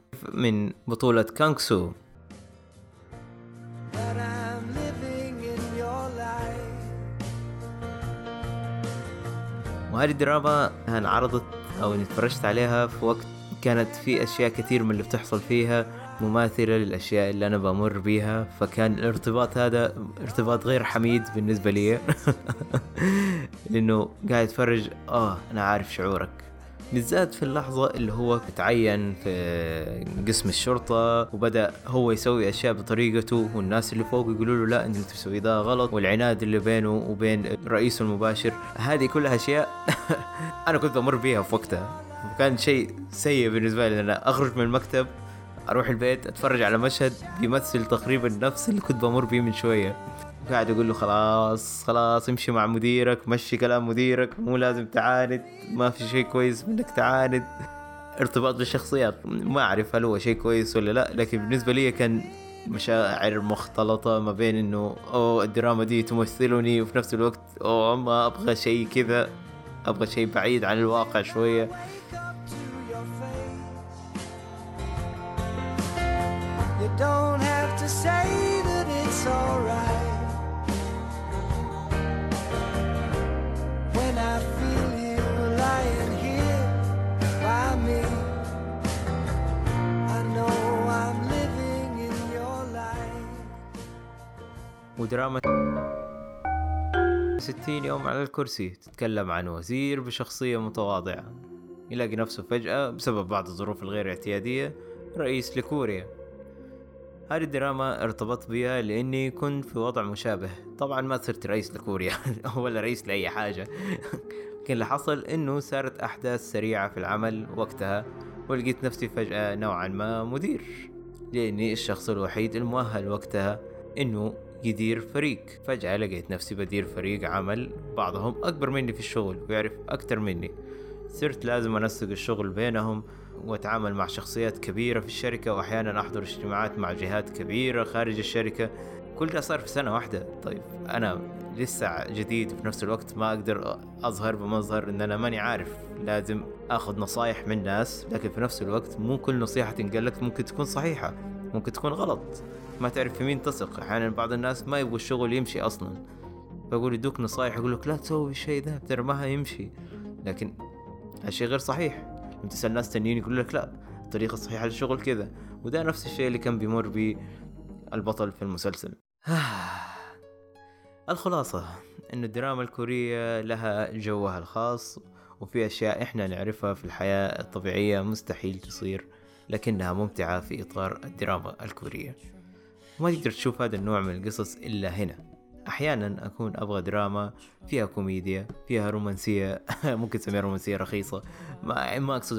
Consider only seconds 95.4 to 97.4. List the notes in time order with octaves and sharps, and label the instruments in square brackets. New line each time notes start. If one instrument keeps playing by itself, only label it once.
[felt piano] D2 C5 D6 [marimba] C#5
[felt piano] D#5
[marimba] D#2
[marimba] F4 G4 [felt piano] F#5 G#6